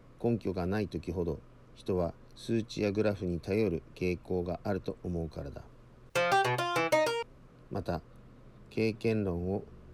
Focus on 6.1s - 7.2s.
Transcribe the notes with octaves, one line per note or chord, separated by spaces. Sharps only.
F3
G4
B2
F4
E3
D#4
A#4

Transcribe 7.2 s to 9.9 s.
また経験論を